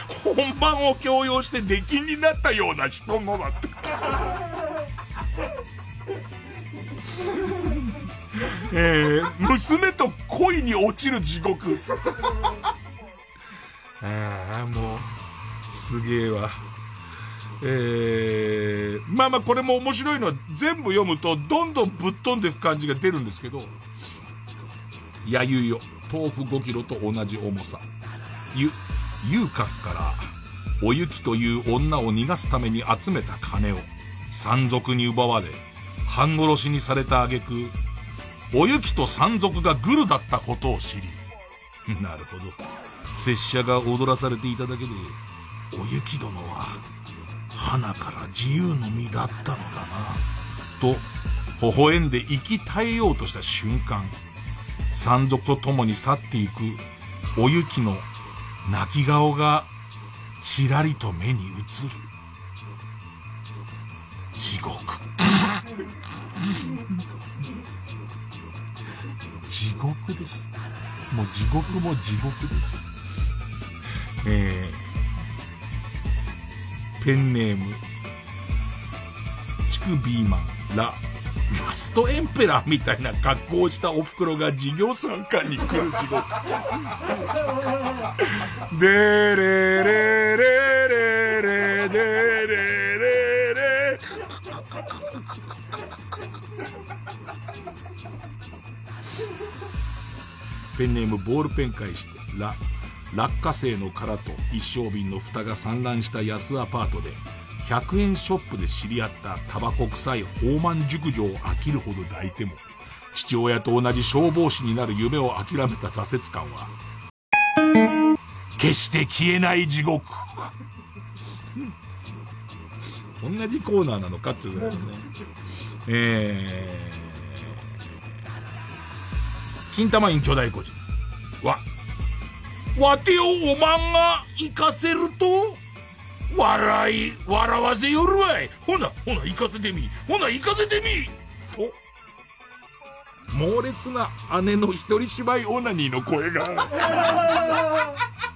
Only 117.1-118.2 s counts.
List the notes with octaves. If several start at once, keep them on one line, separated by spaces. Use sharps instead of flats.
G#5
D#4
A3
D#4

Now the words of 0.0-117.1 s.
本番を強要して出禁になったような人のだって。えー、娘と恋に落ちる地獄。つって。ああ、もう、すげえわ。えー、まあまあこれも面白いのは全部読むとどんどんぶっ飛んでいく感じが出るんですけど、やゆよ、豆腐5キロと同じ重さ。ゆ、遊郭から、おゆきという女を逃がすために集めた金を、山賊に奪われ、半殺しにされた挙句、おゆきと山賊がグルだったことを知り、なるほど。拙者が踊らされていただけで、おゆき殿は、花から自由の身だったのだな。と、微笑んで生き絶えようとした瞬間、山賊と共に去っていく、おゆきの泣き顔が、ちらりと目に映る。地獄。地獄です。もう地獄も地獄です。えー、ペンネーム、チクビーマン、ラ、ラストエンペラーみたいな格好をしたお袋が事業参観に来る地獄。でれれれれれでれれれ。ペンネームボールペン返して、ラ、落花生の殻と一升瓶の蓋が散乱した安アパートで、100円ショップで知り合ったタバコ臭い放満熟女を飽きるほど抱いても、父親と同じ消防士になる夢を諦めた挫折感は、